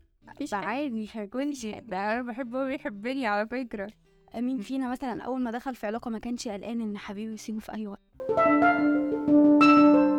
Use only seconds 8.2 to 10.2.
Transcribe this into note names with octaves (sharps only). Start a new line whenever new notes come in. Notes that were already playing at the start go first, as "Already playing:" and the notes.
Already playing: C5
A4
E5
D4
A4 F5
D4
C5
A4
D4
D4
D4 E6
D4
C5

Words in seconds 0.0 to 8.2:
مفيش حاجة عادي ده أنا بحبه هو بيحبني على فكرة. مين فينا مثلا أول ما دخل في علاقة ما كانش قلقان إن حبيبه يسيبه في أي وقت.